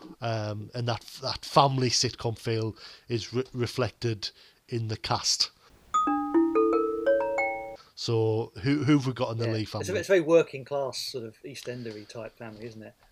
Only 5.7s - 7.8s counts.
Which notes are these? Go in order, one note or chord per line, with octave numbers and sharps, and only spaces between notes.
D#6
D4
E4
A4
A#4
C#5
A#5
G5